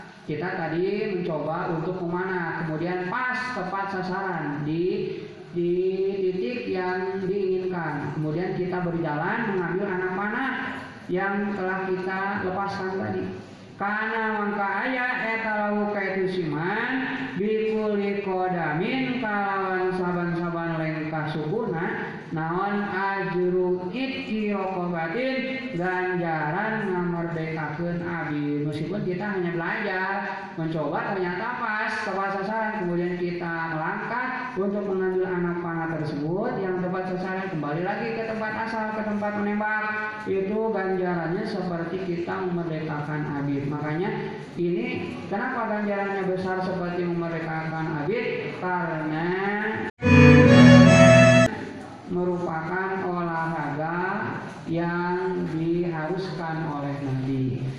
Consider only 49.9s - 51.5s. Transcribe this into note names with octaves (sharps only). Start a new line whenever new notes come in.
F#2 D3 F#3 B3 B4
E2 B2 G#3 B3 C#5
B2 F#3 B3 E5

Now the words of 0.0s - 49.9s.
Kita tadi mencoba untuk ke mana kemudian pas tepat sasaran di di titik yang diinginkan. Kemudian kita berjalan mengambil anak panah yang telah kita lepaskan tadi karena mangka ayah etalawu kaitu siman bikuli kodamin kalawan saban-saban lain kasuguna naon ajru itki rokobatin ganjaran ngamerdekakeun abi. Meskipun kita hanya belajar mencoba ternyata pas tepat sasaran. Kemudian kita melangkah untuk mengambil anak panah tersebut. Yang tepat sasaran kembali lagi ke tempat asal ke tempat menembak. Itu ganjarannya seperti kita memerdekakan abi Makanya ini kenapa ganjarannya besar seperti memerdekakan abid? Karena